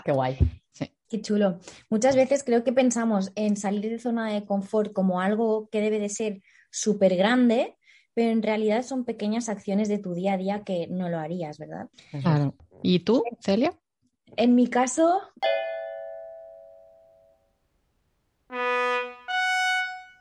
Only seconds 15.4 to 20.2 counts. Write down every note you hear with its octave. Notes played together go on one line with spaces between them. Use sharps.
C#5 E5 G5
B3
F#5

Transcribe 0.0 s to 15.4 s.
Qué guay. Qué chulo. Muchas veces creo que pensamos en salir de zona de confort como algo que debe de ser súper grande, pero en realidad son pequeñas acciones de tu día a día que no lo harías, ¿verdad? Claro. ¿Y tú, Celia? En mi caso,